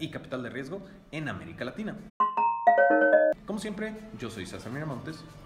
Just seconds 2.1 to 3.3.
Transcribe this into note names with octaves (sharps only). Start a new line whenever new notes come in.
C6
A#5
F5
C#5
D#4 A#4 C#5
C#5
D#5